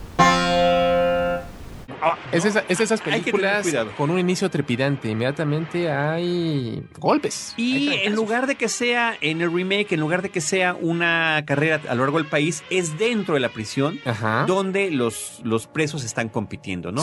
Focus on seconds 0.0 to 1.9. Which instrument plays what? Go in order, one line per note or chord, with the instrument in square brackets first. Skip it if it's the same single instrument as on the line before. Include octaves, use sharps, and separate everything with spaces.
[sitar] F3 C4